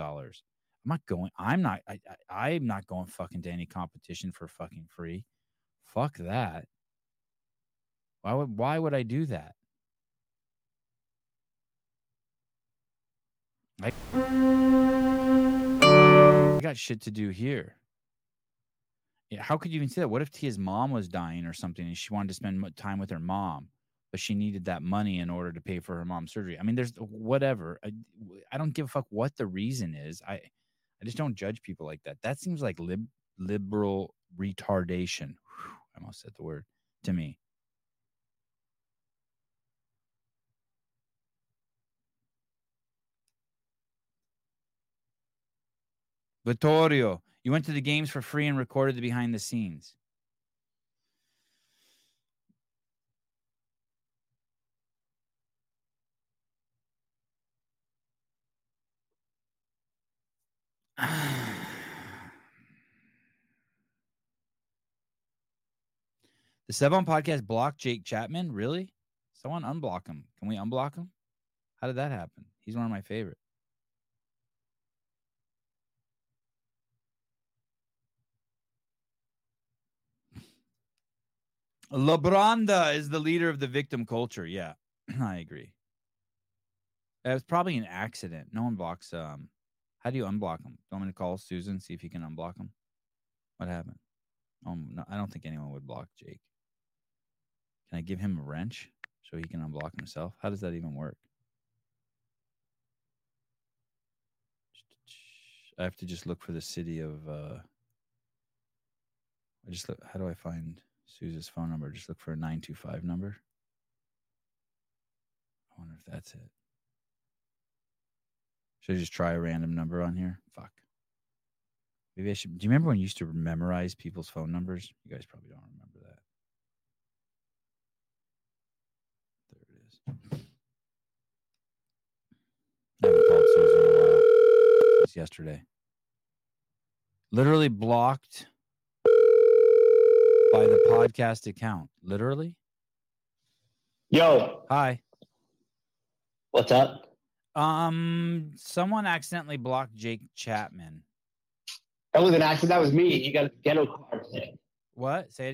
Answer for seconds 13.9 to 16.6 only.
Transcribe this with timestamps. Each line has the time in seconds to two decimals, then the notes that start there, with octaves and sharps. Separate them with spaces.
14.14 C4
15.82 D3 F#3 D5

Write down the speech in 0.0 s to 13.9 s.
dollars. I'm not going. I'm not. I, I. I'm not going fucking to any competition for fucking free. Fuck that. Why would? Why would I do that? I